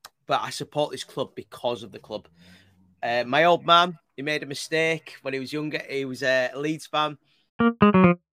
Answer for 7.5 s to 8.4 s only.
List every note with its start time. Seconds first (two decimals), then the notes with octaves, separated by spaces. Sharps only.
7.60 A#3
7.82 G#3
7.94 F#3
8.04 F3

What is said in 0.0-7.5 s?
but I support this club because of the club. Uh, my old man, he made a mistake when he was younger. He was a Leeds fan.